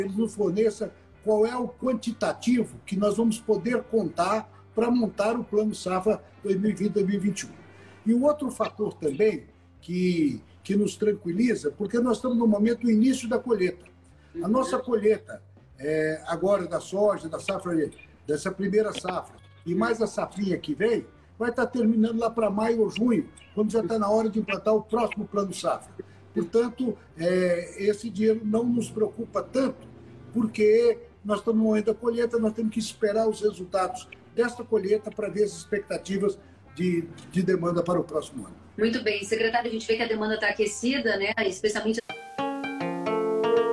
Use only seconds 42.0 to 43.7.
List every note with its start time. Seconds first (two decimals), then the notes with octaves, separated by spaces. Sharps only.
42.09 G5
42.38 C#4
42.64 G5
42.80 F3
43.06 A3
43.44 A#3
43.57 A#3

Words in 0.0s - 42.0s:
eles nos forneçam qual é o quantitativo que nós vamos poder contar para montar o Plano Safra 2020-2021. E o outro fator também que, que nos tranquiliza, porque nós estamos no momento do início da colheita. A nossa colheita, é, agora da soja, da safra, dessa primeira safra, e mais a safrinha que vem, vai estar terminando lá para maio ou junho, quando já está na hora de implantar o próximo plano safra. Portanto, é, esse dinheiro não nos preocupa tanto, porque nós estamos no momento da colheita, nós temos que esperar os resultados desta colheita para ver as expectativas de, de demanda para o próximo ano. Muito bem, secretário, a gente vê que a demanda está aquecida, né? especialmente